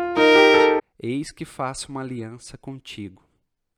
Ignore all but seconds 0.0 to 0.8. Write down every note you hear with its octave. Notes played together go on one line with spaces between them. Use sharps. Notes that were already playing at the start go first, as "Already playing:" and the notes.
Already playing: F4
D#4 A#4
G4
A4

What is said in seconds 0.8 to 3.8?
Eis que faço uma aliança contigo.